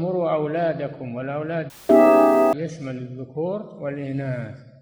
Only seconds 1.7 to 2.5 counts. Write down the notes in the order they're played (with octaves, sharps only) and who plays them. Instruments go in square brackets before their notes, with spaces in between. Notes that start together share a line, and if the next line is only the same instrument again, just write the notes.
[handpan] B3 C#4 D#4 G4 G#4 E5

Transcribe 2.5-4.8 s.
يشمل الذكور والإناث.